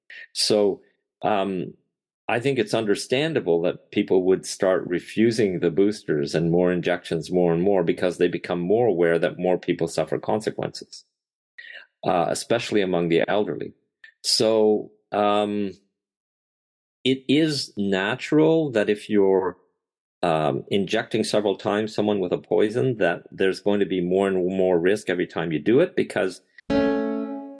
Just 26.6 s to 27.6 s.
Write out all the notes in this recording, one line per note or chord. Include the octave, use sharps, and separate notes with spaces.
A3 C#4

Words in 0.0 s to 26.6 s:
So um, I think it's understandable that people would start refusing the boosters and more injections more and more because they become more aware that more people suffer consequences, uh, especially among the elderly. So um, it is natural that if you're um, injecting several times someone with a poison, that there's going to be more and more risk every time you do it because